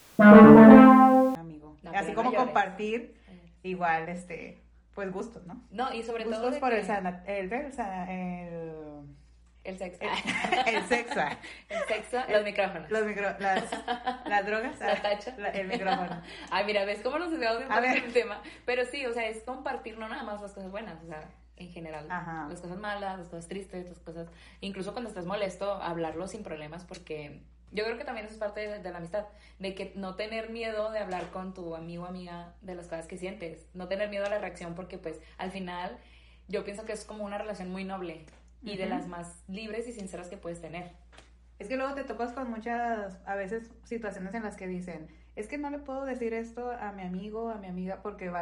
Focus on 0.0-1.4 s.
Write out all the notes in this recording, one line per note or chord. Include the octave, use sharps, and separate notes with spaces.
G#3
A3
D3
A3
C4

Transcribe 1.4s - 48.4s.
amigo. No, Así como no compartir, igual, este, pues gustos, ¿no? No, y sobre todo Gustos de por que- el, sana- el, el, el, El sexo. el sexo. El sexo, los micrófonos. Los micro, las, las drogas. La tacha. la- el micrófono. Ay, mira, ves cómo nos desviamos un ver. del tema. Pero sí, o sea, es compartir no nada más las cosas buenas, o sea, en general. Ajá. Las cosas malas, las cosas tristes, las cosas. Incluso cuando estás molesto, hablarlo sin problemas, porque yo creo que también eso es parte de, de la amistad. De que no tener miedo de hablar con tu amigo o amiga de las cosas que sientes. No tener miedo a la reacción, porque pues al final yo pienso que es como una relación muy noble y de las más libres y sinceras que puedes tener. Es que luego te topas con muchas, a veces, situaciones en las que dicen, es que no le puedo decir esto a mi amigo, a mi amiga, porque va a